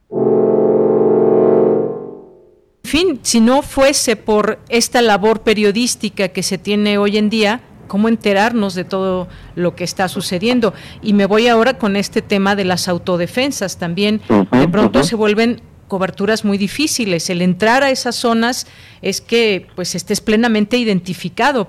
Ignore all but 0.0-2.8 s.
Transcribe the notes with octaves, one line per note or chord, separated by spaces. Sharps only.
C3 D#3 F3 A3 F#4 G#4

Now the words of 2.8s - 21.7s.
fin, si no fuese por esta labor periodística que se tiene hoy en día, cómo enterarnos de todo lo que está sucediendo. Y me voy ahora con este tema de las autodefensas. También de pronto se vuelven coberturas muy difíciles. El entrar a esas zonas es que pues estés plenamente identificado,